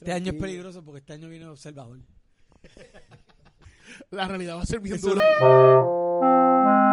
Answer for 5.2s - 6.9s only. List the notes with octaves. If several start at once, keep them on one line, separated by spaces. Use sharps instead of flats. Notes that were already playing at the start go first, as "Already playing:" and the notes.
Already playing: D#5
C3
F3
C4
G#3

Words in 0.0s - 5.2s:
Este año es peligroso porque este año viene observador. La realidad va a ser bien Eso dura.